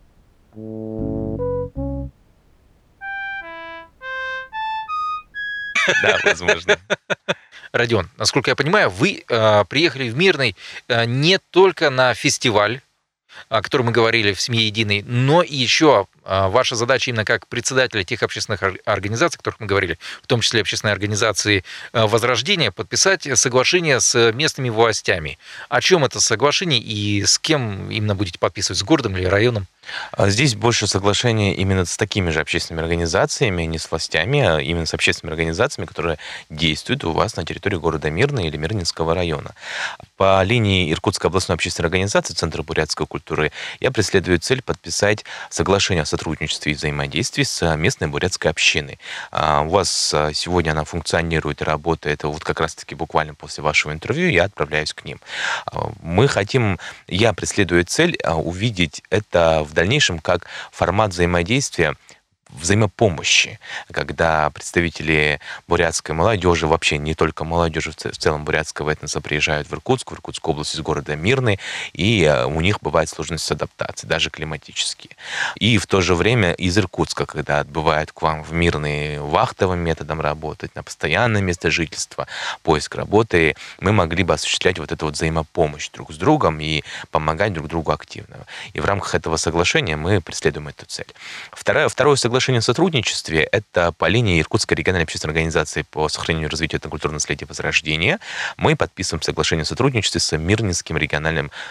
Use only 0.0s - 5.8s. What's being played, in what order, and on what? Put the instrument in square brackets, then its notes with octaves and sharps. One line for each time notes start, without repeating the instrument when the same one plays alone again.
[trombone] A2
[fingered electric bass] F#1 C#4
[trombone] B4
[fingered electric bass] C2 [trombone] C#4
[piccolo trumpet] G5
E4
C5
A5
D#6
G#6